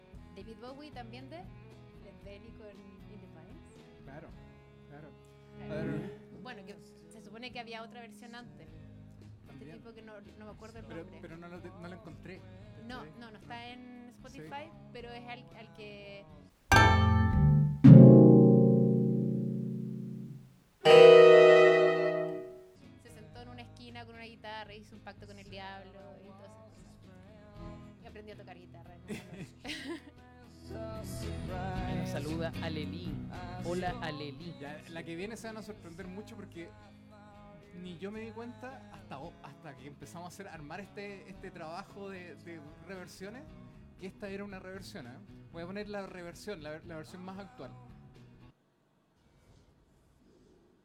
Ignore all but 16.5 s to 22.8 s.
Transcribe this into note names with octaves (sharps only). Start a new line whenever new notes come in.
F2 A2 G4 A4
D2 G3
C3 D#3 F#3 A3 C4 C#4
D#3 E3 F#4 D#5 E5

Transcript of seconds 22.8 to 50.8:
se sentó en una esquina con una guitarra, hizo un pacto con el diablo y todas esas cosas. Y aprendió a tocar guitarra. Y nos saluda Aleli. Hola Aleli. Ya, la que viene se van a sorprender mucho porque ni yo me di cuenta hasta, hasta que empezamos a hacer armar este, este trabajo de, de reversiones que esta era una reversión. ¿eh? Voy a poner la reversión, la, ver- la versión más actual.